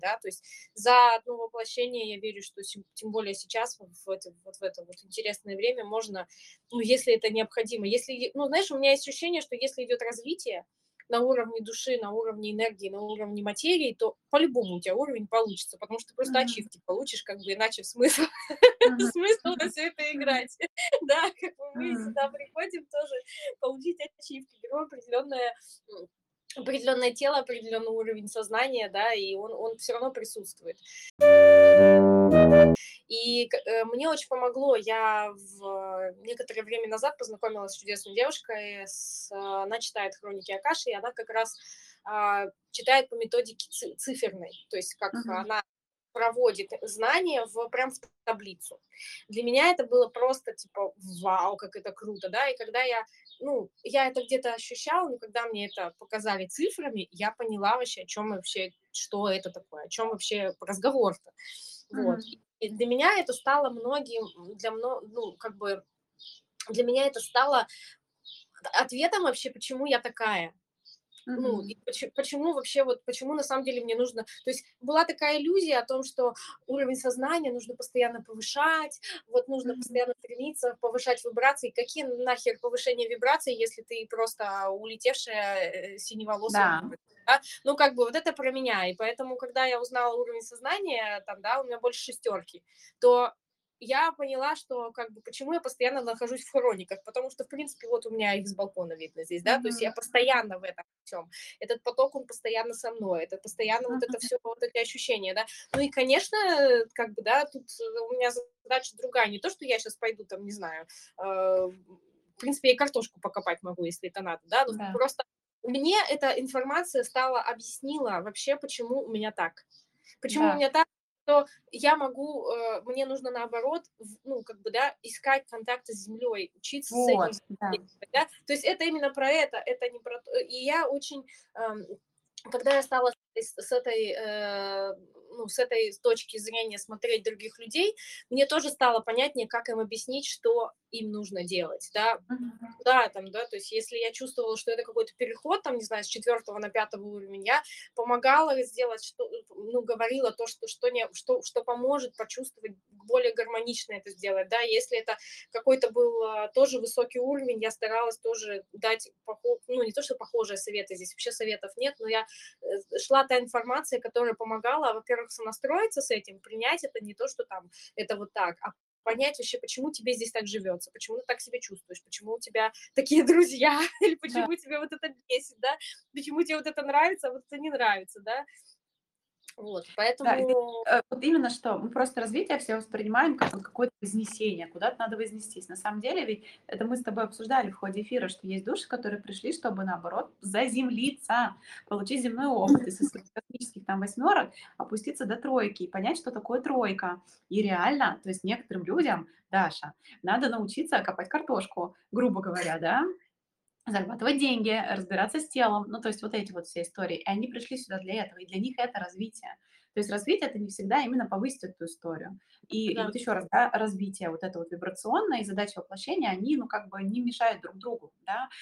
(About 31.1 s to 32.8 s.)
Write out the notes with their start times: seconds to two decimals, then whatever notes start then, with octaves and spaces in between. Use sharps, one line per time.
31.21 F#2 D5
31.76 G2
32.31 E2 D#5
32.50 D5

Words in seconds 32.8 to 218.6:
И э, мне очень помогло, я в некоторое время назад познакомилась с чудесной девушкой, с, э, она читает хроники Акаши, и она как раз читает по методике ци- циферной, то есть как Мгм. она проводит знания в, прям в таблицу. Для меня это было просто типа вау, как это круто, да, и когда я, ну, я это где-то ощущала, но когда мне это показали цифрами, я поняла вообще, о чем вообще, что это такое, о чем вообще разговор-то. Вот. Мгм. И для меня это стало многим, для мно, ну, как бы, для меня это стало ответом вообще, почему я такая. Ну, Мгм. и почему, почему вообще, вот почему на самом деле мне нужно... То есть была такая иллюзия о том, что уровень сознания нужно постоянно повышать, вот нужно Мгм. постоянно стремиться повышать вибрации. Какие нахер повышения вибраций, если ты просто улетевшая э, синеволосая Да. да? Ну, как бы вот это про меня. И поэтому, когда я узнала уровень сознания, там, да, у меня больше шестерки, то я поняла, что как бы почему я постоянно нахожусь в хрониках, потому что, в принципе, вот у меня их с балкона видно здесь, да, то есть я постоянно в этом всем. Этот поток, он постоянно со мной, это постоянно вот это все, вот эти ощущения, да. Ну и, конечно, как бы, да, тут э, у меня задача другая, не то, что я сейчас пойду там, не знаю, э, в принципе, я и картошку покопать могу, если это надо, да, но Да. просто мне эта информация стала, объяснила вообще, почему у меня так. Почему у Да. меня так, что я могу, э, мне нужно наоборот, ну, как бы, да, искать контакты с землей, учиться с этим Вот, да. да. То есть это именно про это, это не про то. И я очень, эм, когда я стала с, с этой, э, ну, с этой точки зрения смотреть других людей, мне тоже стало понятнее, как им объяснить, что им нужно делать, да, Мгм. да, там, да, то есть если я чувствовала, что это какой-то переход, там, не знаю, с четвертого на пятый уровень, я помогала сделать, что, ну, говорила то, что, что, не, что, что поможет почувствовать, более гармонично это сделать, да, если это какой-то был а, тоже высокий уровень, я старалась тоже дать, похо- ну, не то, что похожие советы, здесь вообще советов нет, но я э, шла та информация, которая помогала, во-первых, сонастроиться с этим, принять это не то, что там это вот так, а понять вообще, почему тебе здесь так живется, почему ты так себя чувствуешь, почему у тебя такие друзья, или Да. почему тебе вот это бесит, да, почему тебе вот это нравится, а вот это не нравится, да, вот, Да, поэтому, э, вот именно что, мы просто развитие все воспринимаем как какое-то вознесение, куда-то надо вознестись. На самом деле ведь это мы с тобой обсуждали в ходе эфира, что есть души, которые пришли, чтобы наоборот заземлиться, получить земной опыт и со своих космических там восьмерок опуститься до тройки и понять, что такое тройка. И реально, то есть некоторым людям, Даша, надо научиться копать картошку, грубо говоря, да, зарабатывать деньги, разбираться с телом, ну, то есть вот эти вот все истории. И они пришли сюда для этого, и для них это развитие. То есть развитие это не всегда именно повысить эту историю. И, и да, вот еще раз, да, развитие вот это вот вибрационное и задача воплощения, они, ну, как бы не мешают друг другу, да.